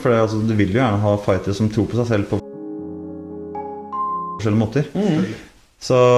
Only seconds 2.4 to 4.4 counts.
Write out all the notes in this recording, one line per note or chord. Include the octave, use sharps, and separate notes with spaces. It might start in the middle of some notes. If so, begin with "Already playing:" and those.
Already playing: G#3 C#4
D#3
F2
C#4
G#3
C#4 G#5
G#3
C6
F3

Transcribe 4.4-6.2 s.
forskjellige måter. Så